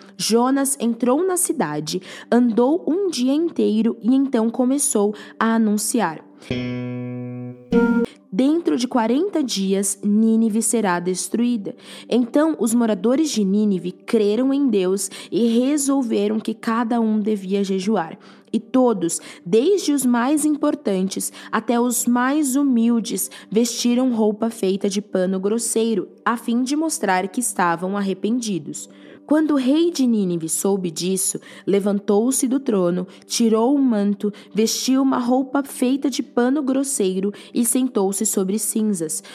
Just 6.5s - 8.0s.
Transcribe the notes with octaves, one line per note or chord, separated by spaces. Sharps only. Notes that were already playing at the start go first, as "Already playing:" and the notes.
B2
G3 A#3 B3 A#4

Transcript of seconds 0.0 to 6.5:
Jonas entrou na cidade, andou um dia inteiro e então começou a anunciar.